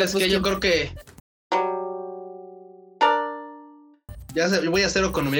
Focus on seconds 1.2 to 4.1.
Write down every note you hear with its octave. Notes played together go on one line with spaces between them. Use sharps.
F#3 G3
D4 A#4 D5